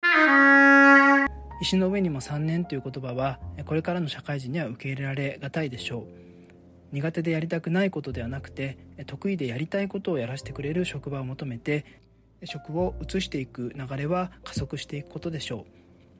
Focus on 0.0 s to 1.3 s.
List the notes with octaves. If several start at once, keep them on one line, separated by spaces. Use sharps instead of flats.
F4
D#4
C#4